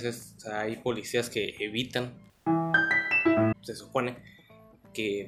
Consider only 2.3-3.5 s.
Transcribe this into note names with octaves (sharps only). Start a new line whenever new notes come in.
E3
G6
B6
E7
E4
A2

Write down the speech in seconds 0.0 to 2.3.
es, o sea, hay policías que evitan,